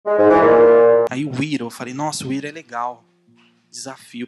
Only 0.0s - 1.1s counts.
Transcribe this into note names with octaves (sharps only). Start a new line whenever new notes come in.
G#3
G#2
E3
A#2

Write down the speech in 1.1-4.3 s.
Aí o Wiro, eu falei, nossa, o Wiro é legal. Desafio.